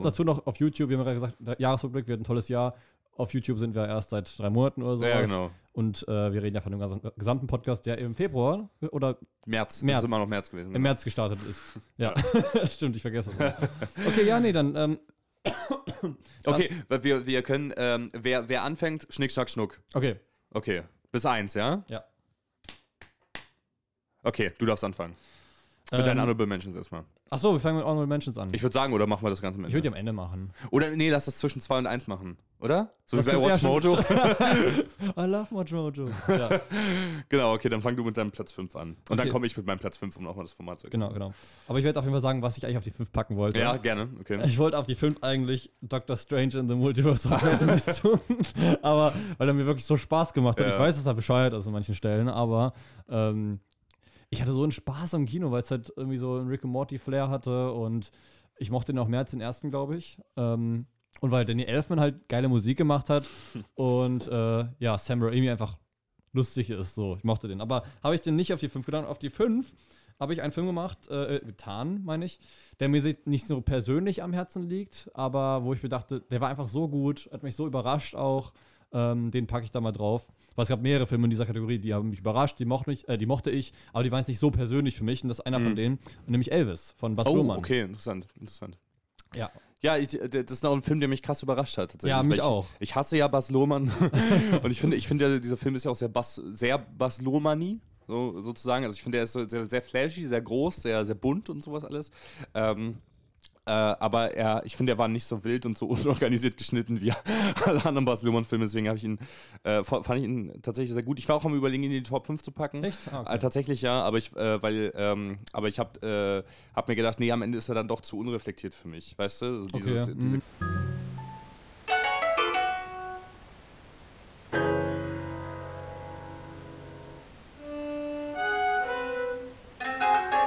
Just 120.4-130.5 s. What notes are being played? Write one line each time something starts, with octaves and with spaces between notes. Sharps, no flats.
F#2 E3 F#3 D#6 G#6
C3 F#3
A5
A4 F#5 F#6
C#5 F#5 G#5 A#5
E5
F4 A4 B4 D6
F#4
F#1 E3 G#4 B4 C#5 G6
D4
G#4 F#5
C4 B4
B3 C4
F#4 G#4 C5 G#5
F#4 G6
C4 D4 G#4 C#5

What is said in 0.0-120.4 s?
dazu noch auf YouTube, wir haben ja gesagt, Jahresrückblick wird ein tolles Jahr. Auf YouTube sind wir erst seit drei Monaten oder so. ja, genau. Und äh, wir reden ja von dem gesamten Podcast, der im Februar oder März. März. Ist immer noch März gewesen. im März gestartet ist. Ja, stimmt, ich vergesse es. Okay, ja, nee, dann ähm, Okay, weil wir, wir können, ähm, wer, wer anfängt, Schnick, Schnack, Schnuck. okay, Okay, bis eins, ja? ja. Okay, du darfst anfangen. Mit deinen Ähm, Honorable Mentions erstmal. Achso, wir fangen mit Honorable Mentions an. Ich würde sagen, oder machen wir das Ganze mit? Ich würde die am Ende machen. Oder nee, lass das zwischen 2 und 1 machen, oder? So Das wie bei Watch. Mojo. I love Watch Mojo. Ja. genau, okay, dann fang du mit deinem Platz 5 an. Und dann Okay. komme ich mit meinem Platz 5, um nochmal das Format zu Genau, genau. Aber ich werde auf jeden Fall sagen, was ich eigentlich auf die 5 packen wollte. Ja, gerne, okay. Ich wollte auf die 5 eigentlich Doctor Strange in the Multiverse of tun. aber weil er mir wirklich so Spaß gemacht hat. Ja. Ich weiß, dass er bescheuert ist an manchen Stellen, aber ähm, ich hatte so einen Spaß am Kino, weil es halt irgendwie so einen Rick and Morty Flair hatte und ich mochte den auch mehr als den ersten, glaube ich. Ähm, und weil Danny Elfman halt geile Musik gemacht hat und äh, ja, Sam Raimi einfach lustig ist. So, ich mochte den. Aber habe ich den nicht auf die 5 getan. Auf die 5 habe ich einen Film gemacht, äh, äh, getan, meine ich, der mir nicht so persönlich am Herzen liegt, aber wo ich mir dachte, der war einfach so gut, hat mich so überrascht auch. Ähm, den packe ich da mal drauf. Weil es gab mehrere Filme in dieser Kategorie, die haben mich überrascht, die mochte, mich, äh, die mochte ich, aber die waren jetzt nicht so persönlich für mich. Und das ist einer von denen, nämlich Elvis von Bas Mhm. Oh, Luhrmann. okay, interessant, interessant. Ja. Ja, ich, das ist noch ein Film, der mich krass überrascht hat. tatsächlich, Ja, mich ich, auch. Ich hasse ja Bas Lohmann. und ich finde, ich finde ja, dieser Film ist ja auch sehr Bas, sehr Bas Lohmanni, so, sozusagen. Also ich finde, der ist so sehr, sehr flashy, sehr groß, sehr, sehr bunt und sowas alles. Ähm, äh, aber er, ich finde, er war nicht so wild und so unorganisiert geschnitten wie alle anderen Bas Luhrmann-Filme. Deswegen ich ihn, äh, fand ich ihn tatsächlich sehr gut. Ich war auch am überlegen, ihn in die Top 5 zu packen. Echt? Ah, okay. Äh, tatsächlich ja, aber ich, äh, weil, ähm, aber ich habe äh, hab mir gedacht, nee, am Ende ist er dann doch zu unreflektiert für mich, weißt du? Also dieses, Okay, Diese mhm.